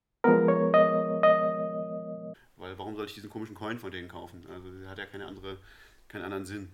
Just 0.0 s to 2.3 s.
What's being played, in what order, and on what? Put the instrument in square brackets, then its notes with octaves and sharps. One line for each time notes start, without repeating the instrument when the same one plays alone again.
[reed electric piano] F3 G#3 B3 A#4
C#5
D#5
D#5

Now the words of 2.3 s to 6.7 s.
Weil warum soll ich diesen komischen Coin von denen kaufen? Also der hat ja keine andere, keinen anderen Sinn.